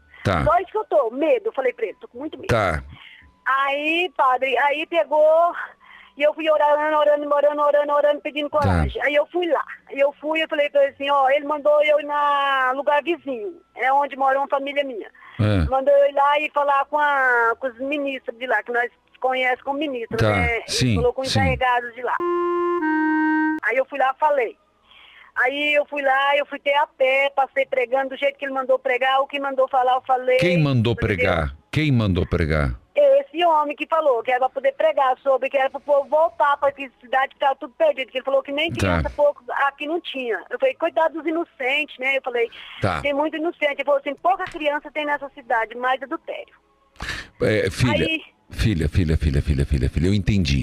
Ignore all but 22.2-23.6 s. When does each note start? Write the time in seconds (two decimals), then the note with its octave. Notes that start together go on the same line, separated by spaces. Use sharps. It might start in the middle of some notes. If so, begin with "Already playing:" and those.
Already playing: F4
22.80 D#4